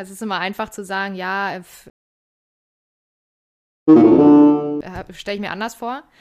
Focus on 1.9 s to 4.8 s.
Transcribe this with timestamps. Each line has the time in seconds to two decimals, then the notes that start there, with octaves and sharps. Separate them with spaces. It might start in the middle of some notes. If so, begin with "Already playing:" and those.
3.88 D#3
3.96 A#2
4.03 A2
4.11 F2
4.18 D3